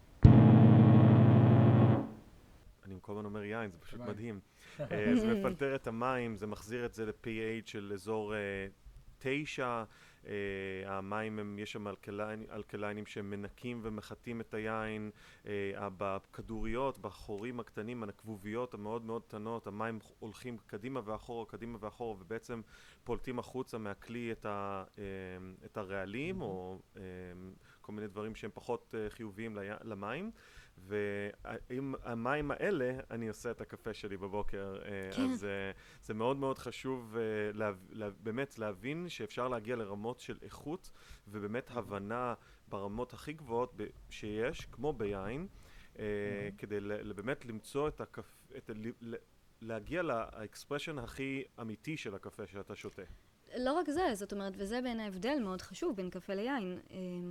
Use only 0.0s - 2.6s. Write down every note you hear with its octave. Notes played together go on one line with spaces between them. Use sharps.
G#2 B2 D#3 A3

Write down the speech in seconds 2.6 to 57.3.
אני כל הזמן אומר יין, זה פשוט מדהים. אה, זה מפלטר את המים, זה מחזיר את זה ל-PH של אזור uh, תשע, uh, המים הם, יש שם אלקליין, אלקליינים שמנקים ומחטאים את היין, uh, בכדוריות, בחורים הקטנים, הכבוביות המאוד מאוד קטנות, המים הולכים קדימה ואחורה, קדימה ואחורה, ובעצם פולטים החוצה מהכלי את, ה, uh, את הרעלים, או uh, כל מיני דברים שהם פחות חיוביים למים, ועם המים האלה אני עושה את הקפה שלי בבוקר, כן. אז זה מאוד מאוד חשוב לה, לה, באמת להבין שאפשר להגיע לרמות של איכות ובאמת הבנה ברמות הכי גבוהות שיש, כמו ביין, uh, כדי באמת למצוא את הקפה, את להגיע ל expression הכי אמיתי של הקפה שאתה שותה. לא רק זה, זאת אומרת, וזה בעיניי הבדל מאוד חשוב בין קפה ליין.